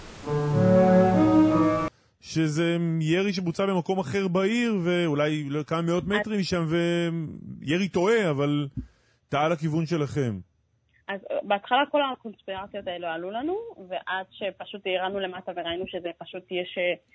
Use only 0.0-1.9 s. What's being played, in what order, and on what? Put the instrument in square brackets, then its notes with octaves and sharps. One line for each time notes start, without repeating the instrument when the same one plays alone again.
[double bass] D3
A2 F#3
D#4
E3